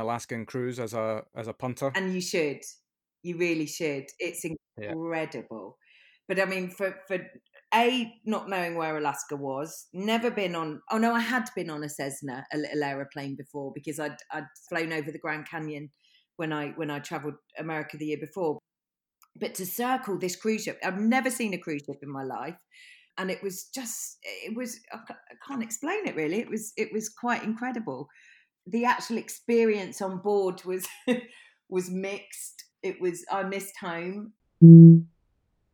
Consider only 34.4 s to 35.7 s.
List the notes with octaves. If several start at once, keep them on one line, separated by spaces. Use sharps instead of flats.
E3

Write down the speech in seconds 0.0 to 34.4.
Alaskan cruise as a as a punter. And you should, you really should. It's incredible. Yeah. But I mean, for for a not knowing where Alaska was, never been on. Oh no, I had been on a Cessna, a little aeroplane before because I'd I'd flown over the Grand Canyon when I when I travelled America the year before. But to circle this cruise ship, I've never seen a cruise ship in my life, and it was just it was I can't explain it really. It was it was quite incredible. The actual experience on board was was mixed. It was I missed home.